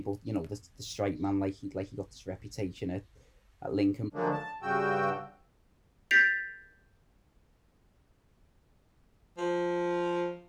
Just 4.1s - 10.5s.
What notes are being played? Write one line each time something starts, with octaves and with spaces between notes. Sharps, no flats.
D3 F3 F#3 G#3 A#3 D4
A5
G2 C#3 F#4 G5 E6
G6 A6 B6 C7 D7 F7
F3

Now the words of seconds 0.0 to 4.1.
But you know, the, the strike man, like he like he got this reputation at, at Lincoln.